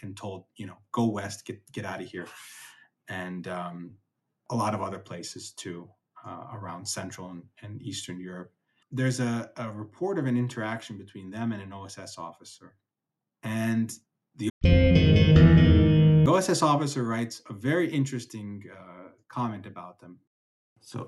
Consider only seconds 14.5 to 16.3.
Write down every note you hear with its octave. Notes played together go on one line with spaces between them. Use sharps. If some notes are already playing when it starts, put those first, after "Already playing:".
F2 F3
G#2 D#3
D#3
E2 E3
G#2 D#3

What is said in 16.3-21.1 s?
OSS officer writes a very interesting uh, comment about them. So